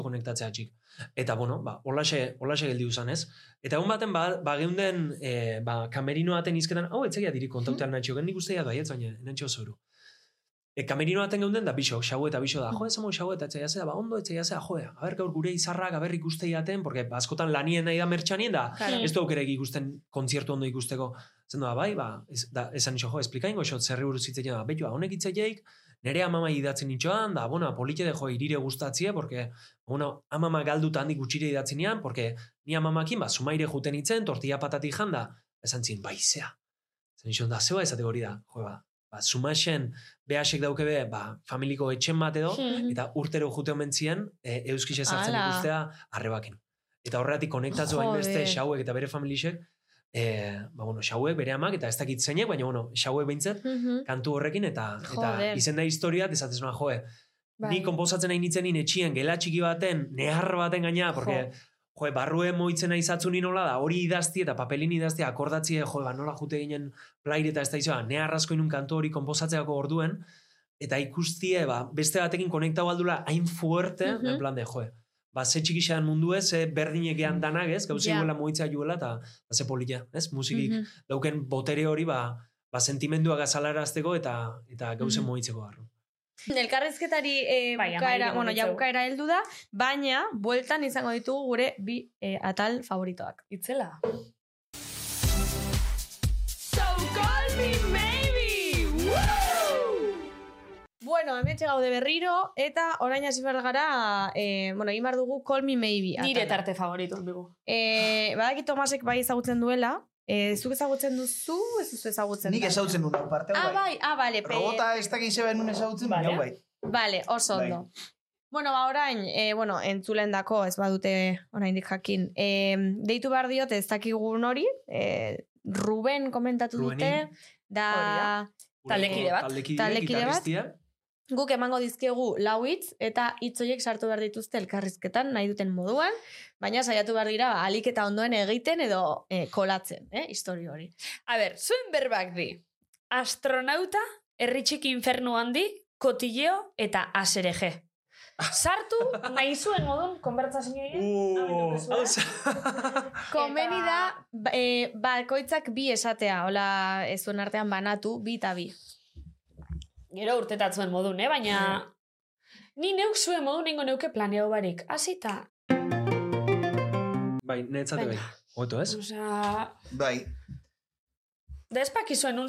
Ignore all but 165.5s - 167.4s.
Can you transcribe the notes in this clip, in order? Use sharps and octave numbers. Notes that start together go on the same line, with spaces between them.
F3 C4
A#2 F4
G4
F3 A#4
A#2 A#4
G4
F3
F4
A#2 C5
G3 C5
C3